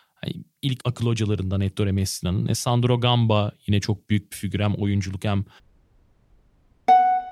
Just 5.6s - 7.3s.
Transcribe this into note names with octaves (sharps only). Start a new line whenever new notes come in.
F#5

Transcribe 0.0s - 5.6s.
Hani ilk akıl hocalarından Ettore Messina'nın. E Sandro Gamba yine çok büyük bir figür hem oyunculuk hem